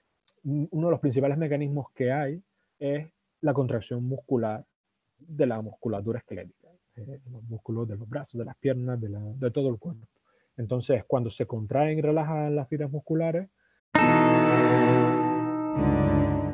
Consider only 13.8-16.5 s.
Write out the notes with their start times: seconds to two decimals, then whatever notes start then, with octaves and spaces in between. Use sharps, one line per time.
13.95 B2 E3 D#4 A4
15.74 C#2 G2 D3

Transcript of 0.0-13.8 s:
uno de los principales mecanismos que hay es la contracción muscular de la musculatura esquelética, eh, los músculos de los brazos, de las piernas, de, de todo el cuerpo. Entonces, cuando se contraen y relajan las fibras musculares,